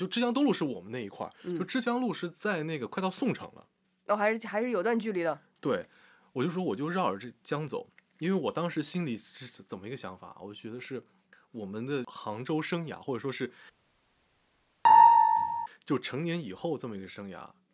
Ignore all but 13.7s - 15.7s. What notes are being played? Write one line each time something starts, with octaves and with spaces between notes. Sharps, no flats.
A5 A#5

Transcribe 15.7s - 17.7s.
就成年以后这么一个生涯，